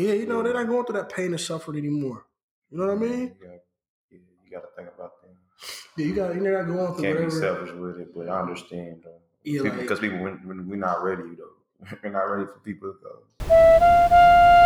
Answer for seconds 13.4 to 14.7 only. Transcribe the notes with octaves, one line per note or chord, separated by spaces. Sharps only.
E5
F5
F5